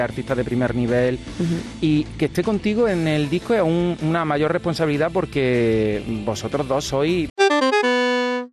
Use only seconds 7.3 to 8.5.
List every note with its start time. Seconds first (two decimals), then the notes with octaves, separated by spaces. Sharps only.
7.39 G4
7.50 D4
7.61 C4
7.72 G#4
7.83 B3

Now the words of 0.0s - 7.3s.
artistas de primer nivel. Y que esté contigo en el disco es un- una mayor responsabilidad porque vosotros dos sois